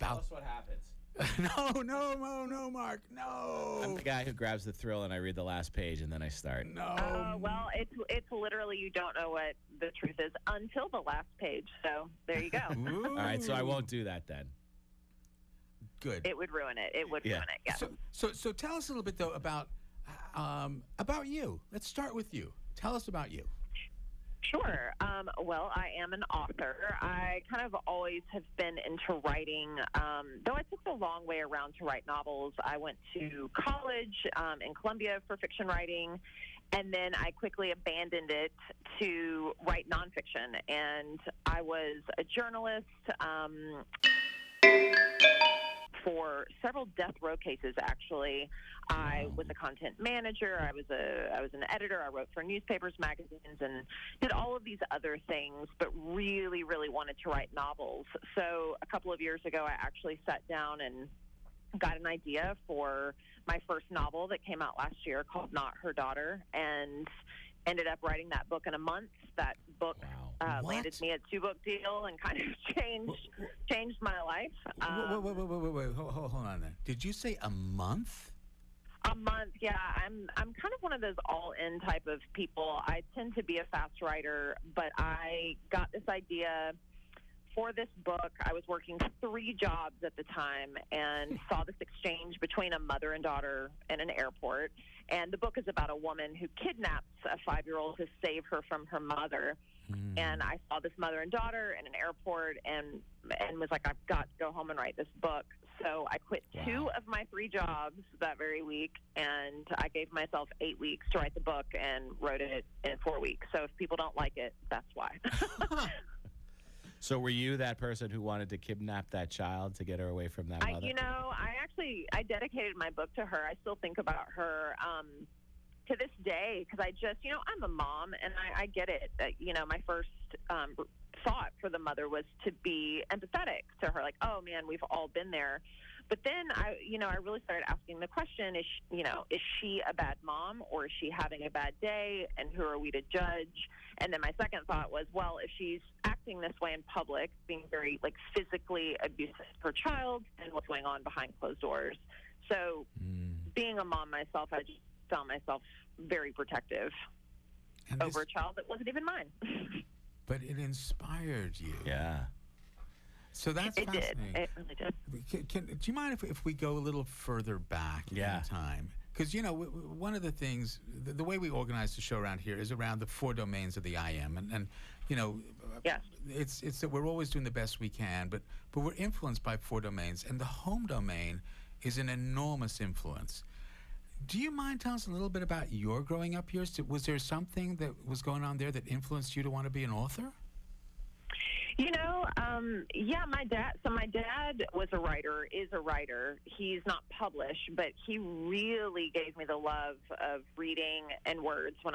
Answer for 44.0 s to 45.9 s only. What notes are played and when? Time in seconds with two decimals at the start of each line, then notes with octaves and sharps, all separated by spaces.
44.04 A#6 E7 F#7
44.63 G4 E5 B6 C7 D7 E7
44.93 G#6 A6
45.20 D#5 D7 D#7 G7
45.41 A#5 F#7